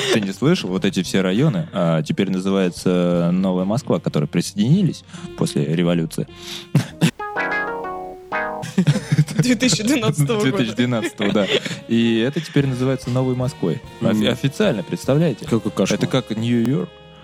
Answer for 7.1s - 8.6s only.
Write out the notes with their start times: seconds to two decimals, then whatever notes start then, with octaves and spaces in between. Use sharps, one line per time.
7.19 G#4
7.36 D#3 F#3 C#4 E4 B4
7.51 G#4
7.67 A#4
7.84 F#4
8.32 D#3 G#3 B3 D#4 G#4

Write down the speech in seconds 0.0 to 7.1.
Ты не слышал? Вот эти все районы а, теперь называются Новая Москва, которые присоединились после революции